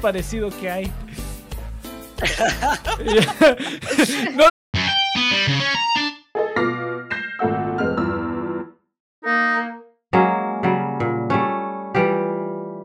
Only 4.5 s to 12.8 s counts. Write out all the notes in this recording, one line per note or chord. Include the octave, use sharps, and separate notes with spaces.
F#2
G5
B3
G3
C#3
C#4
A#5
D4
G#4 A4 D#5
B2 F4 D6 F6 A#6 C7
G6 A#6 C7 E7
G#1 A#2 A3 F#5 E6
F1 G#3 C4 F6
E2 G2 F3 E6
A#3 D#4
F#3 G#3 A#3 C#4
C#3 F#3 G3
A#2
G3 A3 C#4
E3 G3 F4 G4